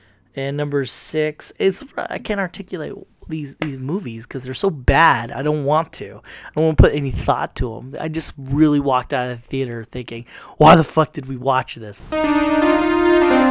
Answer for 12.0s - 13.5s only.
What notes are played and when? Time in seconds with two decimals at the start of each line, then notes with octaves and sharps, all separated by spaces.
12.12 D#4
12.24 D4
12.35 D#4
12.62 F4
12.72 D#4
12.82 F4
13.05 F4
13.13 D#4
13.22 D4
13.31 C4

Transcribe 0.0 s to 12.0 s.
And number six, it's I can't articulate these these movies because they're so bad. I don't want to. I don't want to put any thought to them. I just really walked out of the theater thinking, "Why the fuck did we watch this?